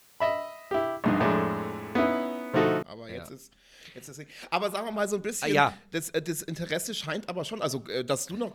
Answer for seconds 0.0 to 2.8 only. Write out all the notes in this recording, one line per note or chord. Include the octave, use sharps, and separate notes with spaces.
D#5 E5 B5
E4 G4
A#1 G2 D#4
F2 A2 G#3 D4
B3 C#4 D#4 E4 B4
D3 F3 A3 D#4 F#4 A4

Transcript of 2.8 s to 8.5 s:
Aber jetzt ja. ist jetzt ist Aber sagen wir mal so ein bisschen, ah, ja. das, äh, das, Interesse scheint aber schon, also äh, dass du noch